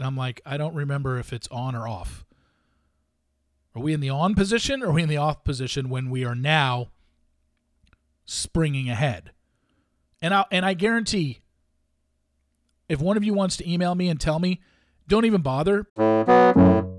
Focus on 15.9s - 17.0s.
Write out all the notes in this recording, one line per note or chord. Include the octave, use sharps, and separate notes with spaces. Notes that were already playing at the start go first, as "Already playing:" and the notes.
A2
F#3 B3
F#2 A2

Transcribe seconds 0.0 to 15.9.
and I'm like, I don't remember if it's on or off. Are we in the on position or are we in the off position when we are now springing ahead? And I and I guarantee if one of you wants to email me and tell me, don't even bother